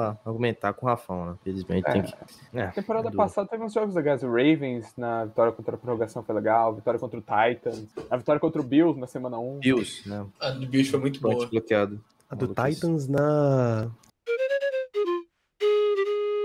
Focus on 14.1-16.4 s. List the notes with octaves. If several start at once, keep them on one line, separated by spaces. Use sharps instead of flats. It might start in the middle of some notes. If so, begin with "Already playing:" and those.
A#4
C5
C#5
C#5
C5
G#4
F4
G#4
G4
G#4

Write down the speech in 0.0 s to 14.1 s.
argumentar com o Rafão, né? Felizmente É. tem que. É, Temporada do- passada teve uns jogos legais. O Ravens na vitória contra a prorrogação foi legal. Vitória contra o Titans. A vitória contra o Bills na semana 1. Bills, né? A do bicho foi muito boa. Bloqueado. A do. Titans na.